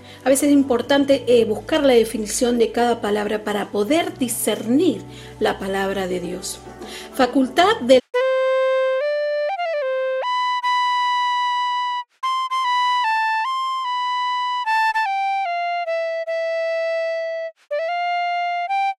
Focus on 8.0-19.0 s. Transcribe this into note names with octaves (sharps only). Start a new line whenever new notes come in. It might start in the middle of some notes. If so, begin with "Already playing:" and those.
B4
C5
D5
G5
F5
E5
D5
C5
B5
B5
C6
C6
B5
A5
C6
B5
A5
A5
G5
F5
E5
E5
D5
E5
F5
G5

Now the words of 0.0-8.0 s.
A veces es importante eh, buscar la definición de cada palabra para poder discernir la palabra de Dios. Facultad de